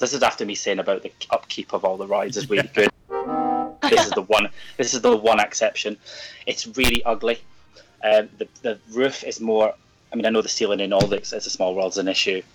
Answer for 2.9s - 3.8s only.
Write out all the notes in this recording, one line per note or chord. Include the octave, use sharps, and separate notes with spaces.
C4 G4 A#4
D#3 B3 C4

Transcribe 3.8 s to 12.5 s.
this is the one. This is the one exception. It's really ugly. Um, the the roof is more. I mean, I know the ceiling in all this as a small world's an issue,